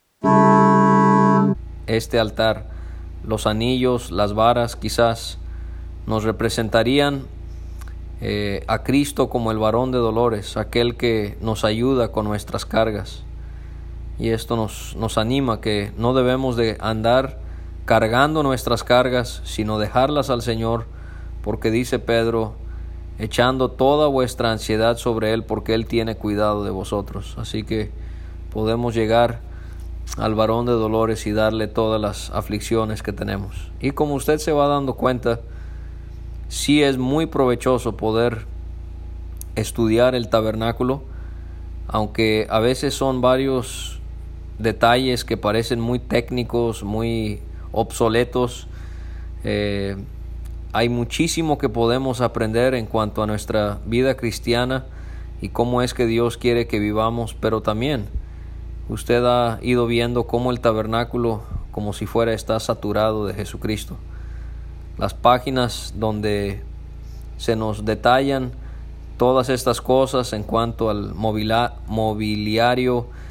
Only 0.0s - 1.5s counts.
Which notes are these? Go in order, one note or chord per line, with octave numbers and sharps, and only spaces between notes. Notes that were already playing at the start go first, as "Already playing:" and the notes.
C#3 G3 A3 E4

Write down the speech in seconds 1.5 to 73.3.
este altar, los anillos, las varas quizás nos representarían eh, a Cristo como el varón de dolores, aquel que nos ayuda con nuestras cargas. Y esto nos, nos anima que no debemos de andar cargando nuestras cargas, sino dejarlas al Señor, porque dice Pedro, echando toda vuestra ansiedad sobre Él, porque Él tiene cuidado de vosotros. Así que podemos llegar al varón de dolores y darle todas las aflicciones que tenemos. Y como usted se va dando cuenta, sí es muy provechoso poder estudiar el tabernáculo, aunque a veces son varios detalles que parecen muy técnicos, muy obsoletos. Eh, hay muchísimo que podemos aprender en cuanto a nuestra vida cristiana y cómo es que Dios quiere que vivamos, pero también usted ha ido viendo cómo el tabernáculo, como si fuera, está saturado de Jesucristo. Las páginas donde se nos detallan todas estas cosas en cuanto al mobiliario,